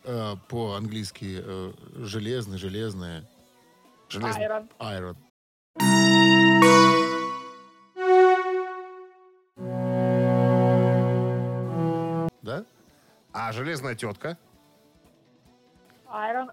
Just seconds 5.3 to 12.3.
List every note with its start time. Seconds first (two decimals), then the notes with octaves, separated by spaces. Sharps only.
5.80 C2 E4 A#5
6.62 B4 C#6
7.94 F#4
9.60 B2 F#3
11.68 E3